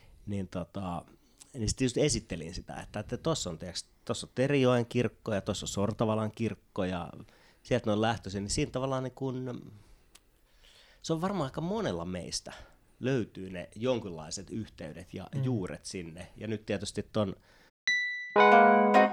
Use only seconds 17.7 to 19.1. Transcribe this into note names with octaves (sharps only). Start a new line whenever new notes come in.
B6
G#3 B4 F#5
A#3
C4 D#4 F#4